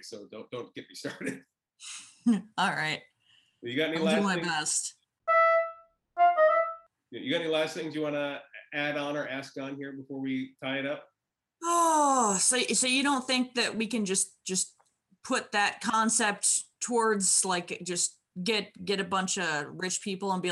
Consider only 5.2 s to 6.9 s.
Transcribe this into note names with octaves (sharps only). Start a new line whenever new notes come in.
E5
F5
D#5
E5